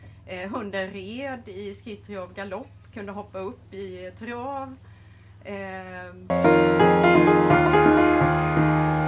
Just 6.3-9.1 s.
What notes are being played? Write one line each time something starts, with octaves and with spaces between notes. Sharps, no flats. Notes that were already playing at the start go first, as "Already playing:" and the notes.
Already playing: F2 C#5 F5
D#3 F4 A#4
F2 G#4
F4
D#3 F4
G#4
D#2 F4
F4
G#4
D#3
F4
D#2
D#3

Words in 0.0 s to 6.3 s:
Eh, hunden red i skritt, trav, galopp, kunde hoppa upp i trav. Eh,